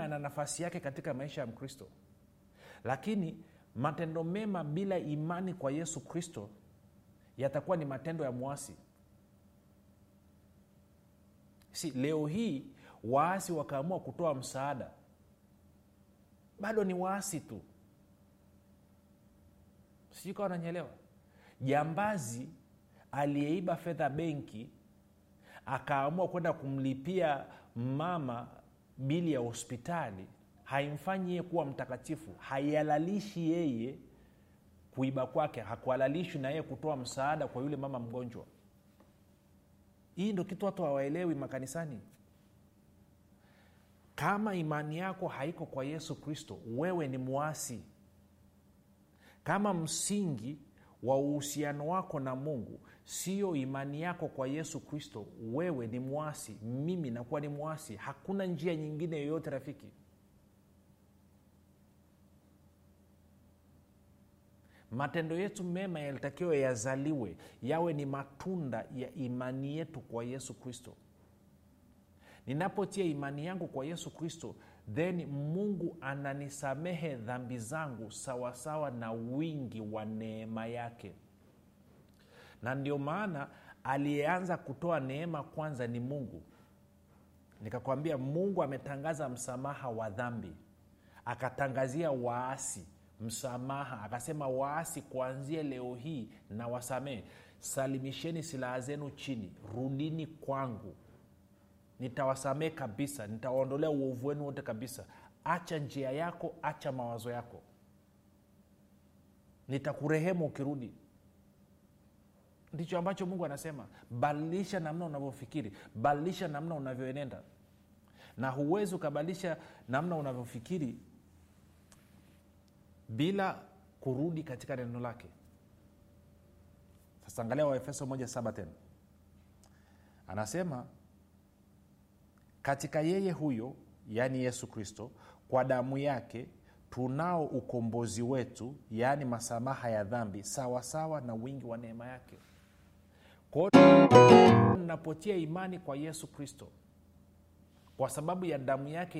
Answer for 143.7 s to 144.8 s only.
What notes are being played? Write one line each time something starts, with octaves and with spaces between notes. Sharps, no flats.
E3 G3 C#4 D4 F4 C#5
B2 E3 B4
F#3 A#3 G#4
G2 A#2